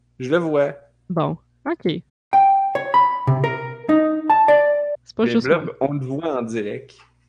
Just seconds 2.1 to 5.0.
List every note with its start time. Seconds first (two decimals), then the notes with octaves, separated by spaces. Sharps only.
2.33 G5
2.75 C#5
2.94 B5
3.27 C3
3.44 A#4
3.89 D#4
4.30 A5
4.48 D5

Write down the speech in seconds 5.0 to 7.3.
C'est pas Mais juste Blob, on le voit en direct,